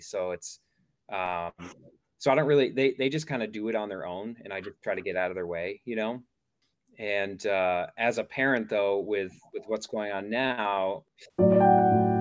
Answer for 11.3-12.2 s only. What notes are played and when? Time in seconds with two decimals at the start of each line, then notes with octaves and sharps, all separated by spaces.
11.38 A2 F#3 D5
11.52 D5
11.60 G5
11.64 F#5
11.78 F#5
11.91 A2 F#3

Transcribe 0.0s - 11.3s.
So it's, um, so I don't really, they, they just kind of do it on their own and I just try to get out of their way, you know? And uh, as a parent, though, with with what's going on now,